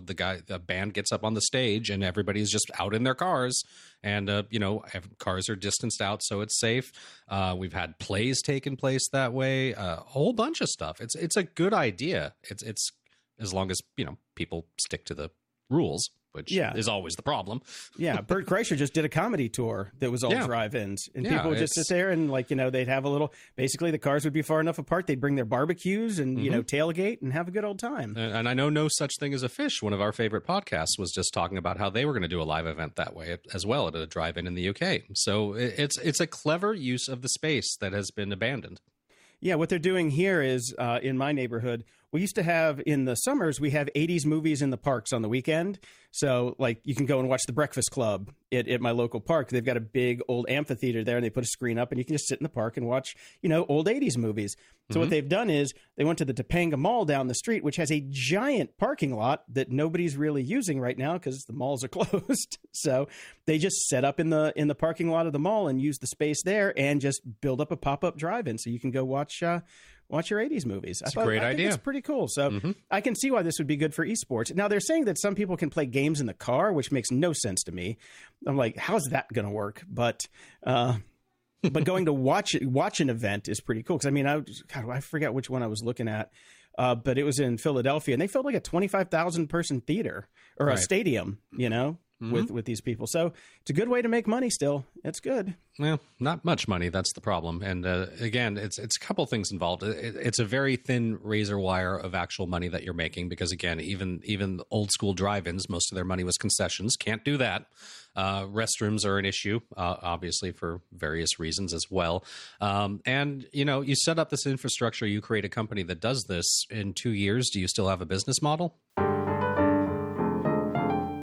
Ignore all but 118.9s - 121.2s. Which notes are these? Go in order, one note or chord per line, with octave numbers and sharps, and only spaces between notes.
G2 D3 G#3 G4
G2 D3 G#3 G#4
B4
G2 D3 G#3 D5
G2 D3 G#3
F1 F2 D3 G#3
F1 F2 D3 G#3 D#5
F1 F2 D3 G#3 F5
G5
D3